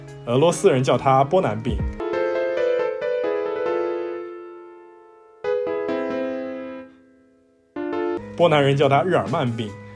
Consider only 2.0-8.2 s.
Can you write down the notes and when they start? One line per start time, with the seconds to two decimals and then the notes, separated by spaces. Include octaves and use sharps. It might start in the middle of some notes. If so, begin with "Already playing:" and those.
Already playing: E4 F4 G#4 A4
2.13 A4 C5
2.35 C5 E5
2.57 B4 D5
2.79 A4 C5
3.01 B4 D5
3.24 E4 G#4
3.46 A4
3.56 B4
3.66 F4 A4
5.44 G#4 B4
5.67 E4 G#4
5.88 C4 E4
6.10 C4
7.76 D4 F4
7.93 F4 A4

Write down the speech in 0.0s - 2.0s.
俄罗斯人叫它波南病，